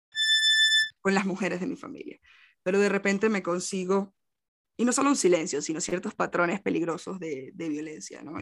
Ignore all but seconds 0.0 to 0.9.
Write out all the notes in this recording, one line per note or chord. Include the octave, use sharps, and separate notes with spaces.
A6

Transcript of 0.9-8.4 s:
Con las mujeres de mi familia. Pero de repente me consigo, y no solo un silencio, sino ciertos patrones peligrosos de, de violencia, ¿no?